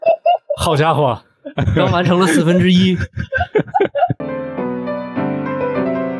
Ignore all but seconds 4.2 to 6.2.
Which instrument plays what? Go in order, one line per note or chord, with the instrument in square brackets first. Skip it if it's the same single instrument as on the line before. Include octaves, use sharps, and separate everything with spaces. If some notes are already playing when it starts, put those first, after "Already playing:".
Already playing: [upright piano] E2 D3 A3 C4 D5
C5
B2 F#3 B3
D5
G2 D3 A3 C4
C5
B4
C3 F#3 C4 D5
E5
C5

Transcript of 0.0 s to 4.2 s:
好家伙，刚完成了四分之一。